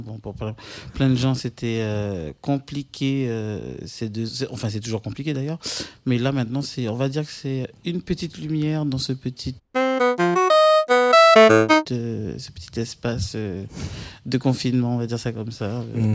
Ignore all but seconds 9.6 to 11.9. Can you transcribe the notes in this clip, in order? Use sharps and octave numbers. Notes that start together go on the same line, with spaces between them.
C4
B3
F3
F#4
D#5
B3
E5
A3
A2
D#4